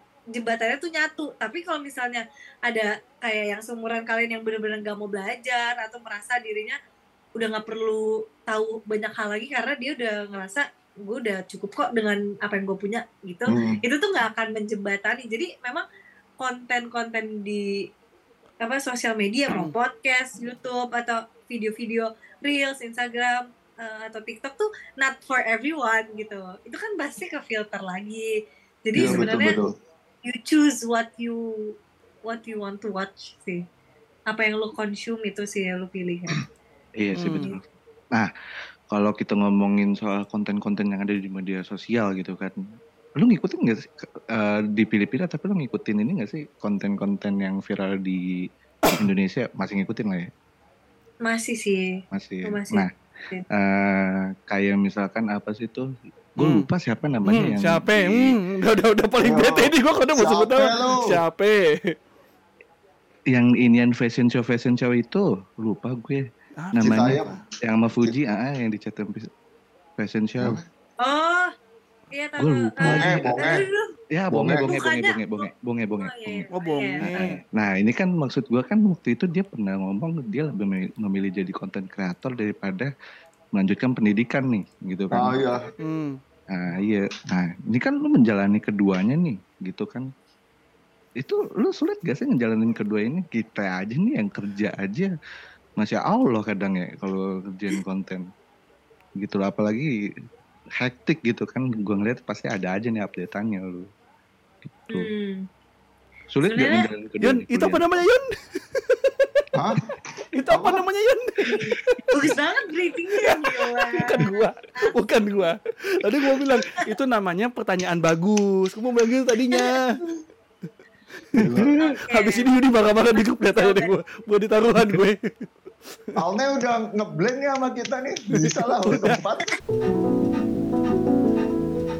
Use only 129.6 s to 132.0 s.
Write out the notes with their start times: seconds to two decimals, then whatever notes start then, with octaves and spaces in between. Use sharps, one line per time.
129.69 B2 A4
129.82 F#3 F#4
129.94 E4
130.04 B3 C#4
130.20 A2
130.37 A2
130.54 A1
130.72 B3 E4
130.90 A1 F#4
131.06 B3 C#4
131.24 A3 E4
131.41 A3
131.50 E4
131.59 E2
131.75 B4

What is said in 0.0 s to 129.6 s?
jembatannya tuh nyatu. Tapi kalau misalnya ada kayak yang seumuran kalian yang benar-benar nggak mau belajar atau merasa dirinya udah nggak perlu tahu banyak hal lagi karena dia udah ngerasa gue udah cukup kok dengan apa yang gue punya gitu. Hmm. itu tuh nggak akan menjembatani. Jadi memang konten-konten di apa sosial media mau podcast YouTube atau video-video reels Instagram eh, atau TikTok tuh not for everyone gitu itu kan pasti ke filter lagi jadi betul sebenarnya betul. you choose what you what you want to watch sih apa yang lo consume itu sih yang lo pilih kan Iya sih Hmm. betul. Nah, kalau kita ngomongin soal konten-konten yang ada di media sosial gitu kan, lu ngikutin nggak sih eh, di pilih-pilih tapi lu ngikutin ini nggak sih konten-konten yang viral di Indonesia masih ngikutin lah ya? masih sih Masih. ya? Oh, masih. Nah, eh, kayak misalkan apa sih tuh? Gue Hmm. lupa siapa namanya Hmm, yang siapa? di- Hmm, udah udah udah paling Oh, bete ini gua kalau mau sebut siapa nama. Siapa? yang inian fashion show fashion show itu lupa gue Ah, namanya Citayam. yang sama Fuji ah yang di fashion show. oh iya tahu lupa. Eh, Bonge, Ya bonge Bonge. bonge bonge bonge bonge bonge bonge. Oh, iya, bonge. Oh, bonge. iya. Nah ini kan maksud gua kan waktu itu dia pernah ngomong dia lebih memilih, memilih jadi konten kreator daripada melanjutkan pendidikan nih gitu kan. Oh iya. Hmm. Nah iya. Nah ini kan lu menjalani keduanya nih gitu kan. Itu lu sulit gak sih ngejalanin kedua ini? Kita aja nih yang kerja aja. Masya Allah kadang ya kalau kerjain konten. Gitu loh apalagi hektik gitu kan. Gua ngeliat pasti ada aja nih update-annya lu. Gitu. Hmm. Sulit kedua Yun, ini itu apa namanya Yun? Hah? Itu apa Apa? namanya Yun? bagus banget ratingnya gila Bukan gua, bukan gua. Tadi gua bilang itu namanya pertanyaan bagus. Gua mau bilang gitu tadinya. Oke. Habis ini Yudi marah-marah di grup deh gua. Gua di taruhan gue. Alne udah ngeblend nih sama kita nih. Bisa lah keempat.